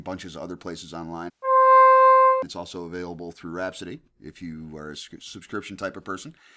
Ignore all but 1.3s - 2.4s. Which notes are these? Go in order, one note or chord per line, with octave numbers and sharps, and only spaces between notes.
C5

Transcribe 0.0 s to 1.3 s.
bunches of other places online.